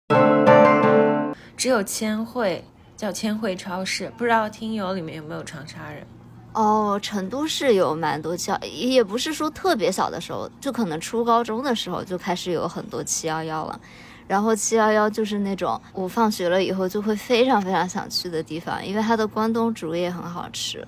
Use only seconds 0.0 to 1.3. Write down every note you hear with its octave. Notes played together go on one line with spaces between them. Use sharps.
D3 A3 C4 E5
D3 A3 C4 D5
C5
D3 A3 C4